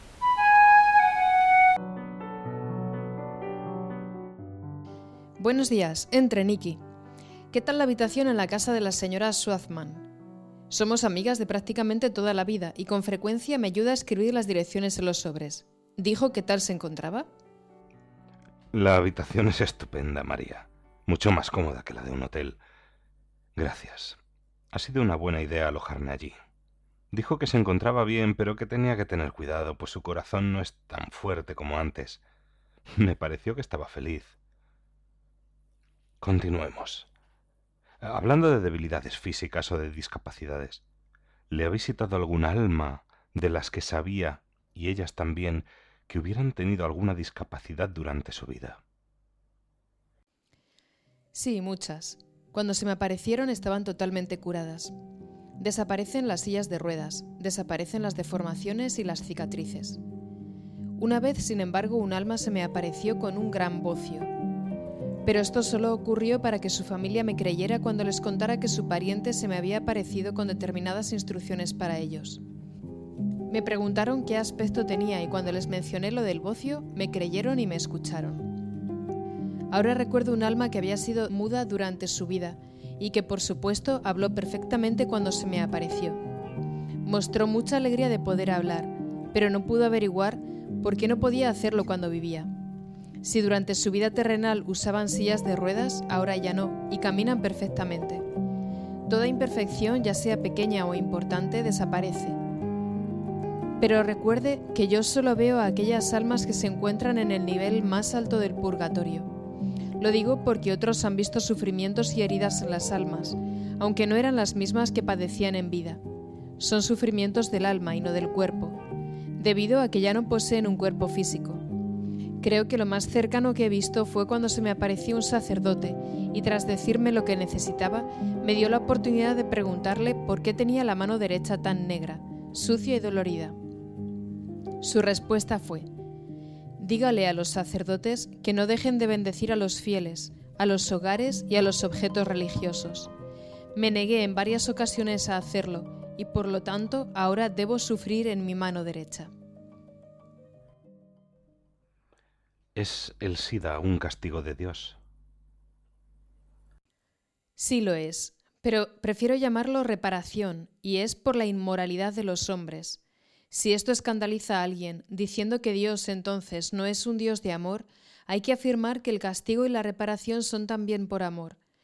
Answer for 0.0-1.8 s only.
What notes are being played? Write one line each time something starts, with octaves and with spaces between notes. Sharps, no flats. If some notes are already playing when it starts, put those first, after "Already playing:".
B5
G#5
G#5
F#5
F#5